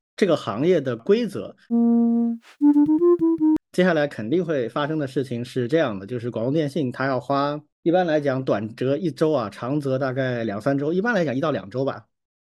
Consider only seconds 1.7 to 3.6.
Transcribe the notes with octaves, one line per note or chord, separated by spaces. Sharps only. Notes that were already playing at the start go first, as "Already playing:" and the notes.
Already playing: A#3
D4
D4
D#4
F4
E4
D#4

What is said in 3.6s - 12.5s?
接下来肯定会发生的事情是这样的，就是广东电信它要花，一般来讲短则一周啊，长则大概两三周，一般来讲一到两周吧，